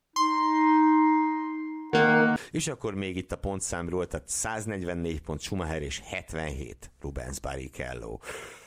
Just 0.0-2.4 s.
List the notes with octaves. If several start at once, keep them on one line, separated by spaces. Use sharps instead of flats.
D#4 C6
D#3 A#3 F#5